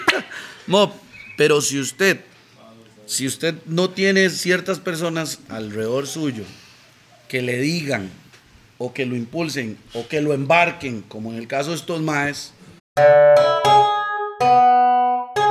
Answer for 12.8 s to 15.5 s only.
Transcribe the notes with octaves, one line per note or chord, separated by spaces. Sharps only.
D3
E4
G#4
B3
G#4